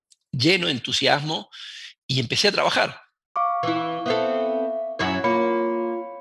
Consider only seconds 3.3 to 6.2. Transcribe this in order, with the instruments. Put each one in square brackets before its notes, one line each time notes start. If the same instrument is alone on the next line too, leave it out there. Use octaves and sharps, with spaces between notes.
[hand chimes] F5 C#6 D6
[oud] E3 E4
[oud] B3 C4 A4 [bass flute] E5
[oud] F#2 E4 C#5
[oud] A#3 [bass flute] F4 [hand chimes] C#5 B5 C#7